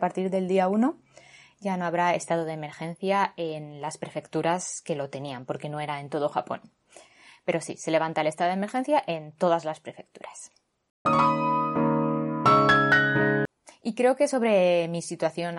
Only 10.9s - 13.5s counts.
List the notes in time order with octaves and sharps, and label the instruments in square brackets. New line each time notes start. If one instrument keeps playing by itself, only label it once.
[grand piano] D#3 A#3 C#4 D#6
C#6
B5 D#6
D#3 A#3 C#4
C#3 G#3 D#4 C#6 E6
E6 G#6
F#6 A#6
C#3 G#3 D#4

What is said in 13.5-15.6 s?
Y creo que sobre mi situación